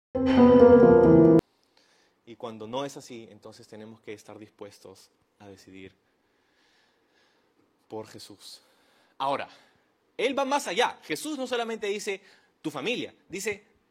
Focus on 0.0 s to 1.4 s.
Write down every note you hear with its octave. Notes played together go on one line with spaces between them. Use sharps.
C4
B3
A#3
F3
E3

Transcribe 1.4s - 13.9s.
y cuando no es así, entonces tenemos que estar dispuestos a decidir por Jesús. Ahora, Él va más allá. Jesús no solamente dice tu familia, dice